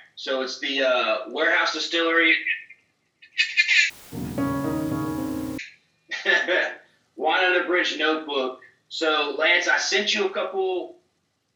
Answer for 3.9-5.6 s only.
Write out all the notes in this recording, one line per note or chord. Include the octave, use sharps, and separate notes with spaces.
E1 D#2 C#3 F#3
C#3 C#4
D#3 D#4
C#3 C#4
C4